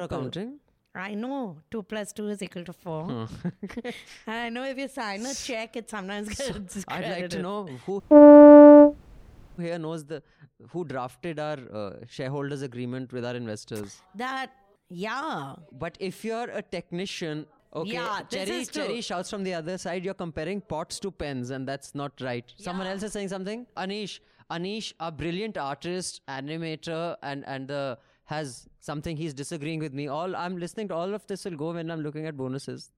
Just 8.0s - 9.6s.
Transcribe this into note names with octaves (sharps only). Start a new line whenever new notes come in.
D4